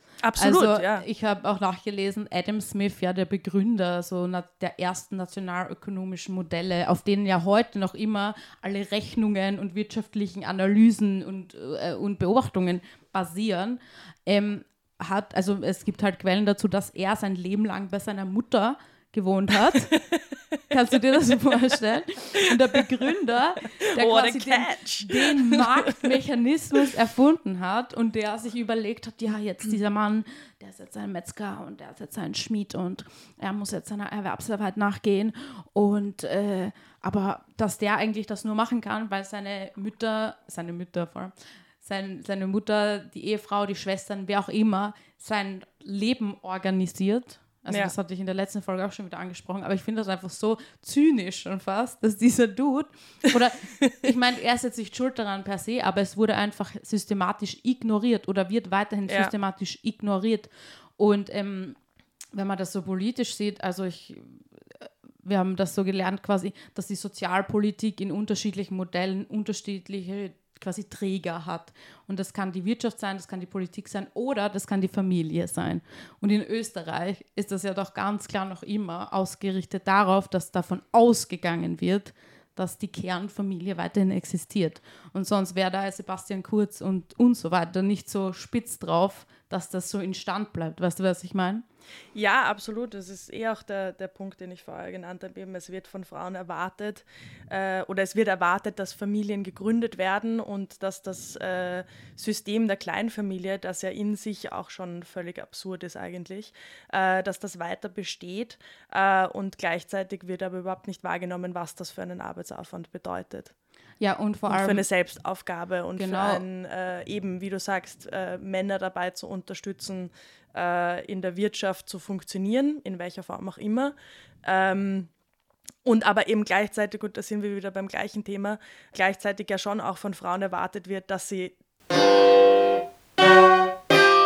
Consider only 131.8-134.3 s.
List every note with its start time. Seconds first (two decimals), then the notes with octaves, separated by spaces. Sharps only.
131.90 G2 F3
133.18 F#3 F#4
133.90 F3 G4 D#5